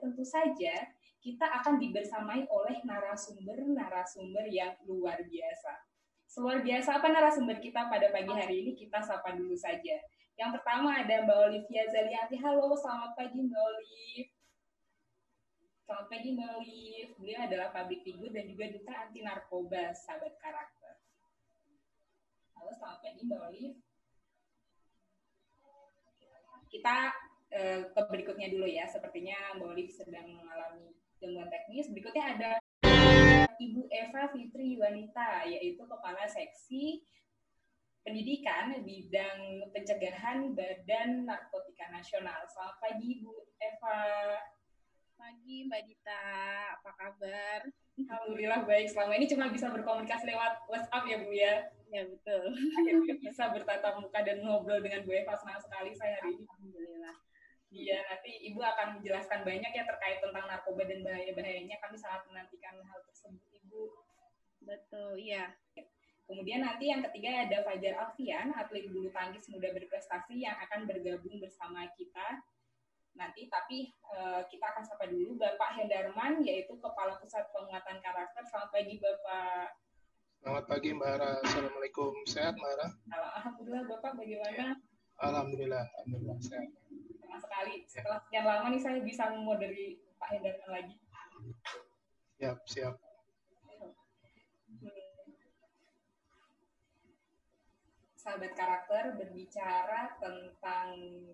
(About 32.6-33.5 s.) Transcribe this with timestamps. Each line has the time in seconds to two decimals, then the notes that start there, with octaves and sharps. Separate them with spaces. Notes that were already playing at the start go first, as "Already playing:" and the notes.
32.84 F1 D3 C4 G4 B4 C5